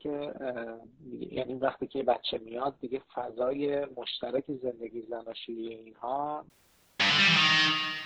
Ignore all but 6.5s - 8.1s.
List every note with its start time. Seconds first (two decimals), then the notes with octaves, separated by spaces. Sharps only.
7.00 G2
7.09 D3
7.18 G3
7.27 E3
7.37 D#3